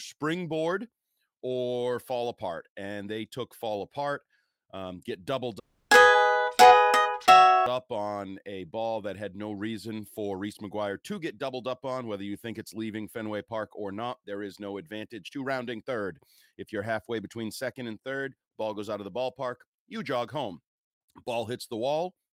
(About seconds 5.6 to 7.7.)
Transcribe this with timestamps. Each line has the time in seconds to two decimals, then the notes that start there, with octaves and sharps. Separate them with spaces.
5.91 G#4 B4 D#5 G#5
6.59 G#4 B4 D#5 F#5
6.94 D#5
7.28 F#4 C#5 E5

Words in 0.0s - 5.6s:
springboard or fall apart. And they took fall apart, um, get doubled